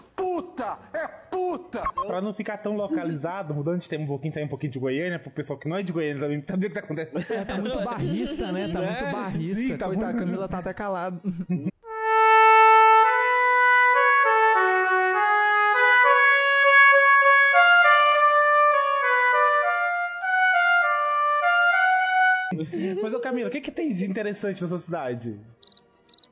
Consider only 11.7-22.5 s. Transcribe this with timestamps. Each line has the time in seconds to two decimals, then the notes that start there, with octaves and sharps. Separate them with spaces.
11.85 A4
13.05 B4
13.95 C#5
14.25 A4
14.55 F#4
14.85 F#4
15.15 G#4
15.75 B4
16.05 C#5
16.64 C#5
16.94 C#5
17.23 C#5
17.54 F5
17.84 D5
18.14 D5
18.73 C#5
19.03 B4
19.34 D5
19.63 F5
20.23 F#5
20.53 F5
20.83 D5
21.42 F5
21.73 F#5
22.03 F#5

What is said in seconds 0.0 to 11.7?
Puta! É puta! Pra não ficar tão localizado, mudando de tema um pouquinho, sair um pouquinho de Goiânia, pro pessoal que não é de Goiânia também saber o que tá acontecendo. É, tá muito barrista, né? Tá muito É, barrista. sim, tá Coitada, muito- a Camila tá até calada.